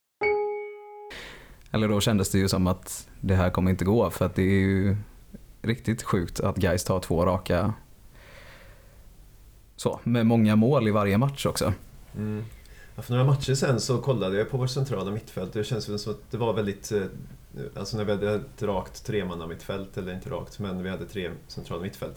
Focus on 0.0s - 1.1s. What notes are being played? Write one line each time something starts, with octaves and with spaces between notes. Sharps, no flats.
G#4 C#7